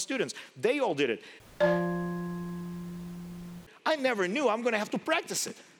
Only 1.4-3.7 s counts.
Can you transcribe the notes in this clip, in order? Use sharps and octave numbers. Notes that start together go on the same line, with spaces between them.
F3 D5 C6 G#6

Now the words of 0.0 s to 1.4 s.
students. They all did it.